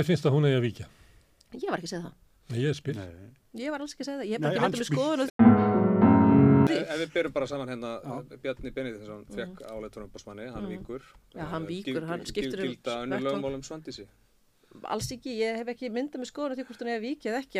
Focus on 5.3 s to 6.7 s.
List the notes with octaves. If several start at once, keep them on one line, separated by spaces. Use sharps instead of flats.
A2
G#2 B3
F#3
F#2 A2
C#3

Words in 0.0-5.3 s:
finnst að hún er að vika? Ég var ekki að segja það. Nei, ég spil. Nei. Ég var alls ekki að segja það, ég er bara ekki hendur með skoðun og